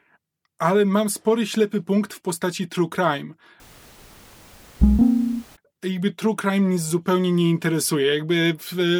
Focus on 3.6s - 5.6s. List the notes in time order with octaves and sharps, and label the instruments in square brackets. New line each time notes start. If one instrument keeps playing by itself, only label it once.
[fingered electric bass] B1 G#3
A#3 C4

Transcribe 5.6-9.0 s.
Jakby true crime mnie zupełnie nie interesuje, jakby